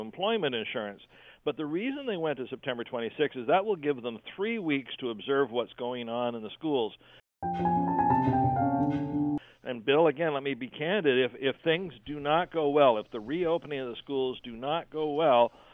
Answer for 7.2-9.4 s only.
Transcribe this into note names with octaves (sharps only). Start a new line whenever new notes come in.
F3 G5
F3
G#5
C#4
A5
F3
G#5
C3 A5
C3
G5
C3
F5
C#4
D3
D3
D3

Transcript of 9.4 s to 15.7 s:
And Bill, again, let me be candid. If if things do not go well, if the reopening of the schools do not go well,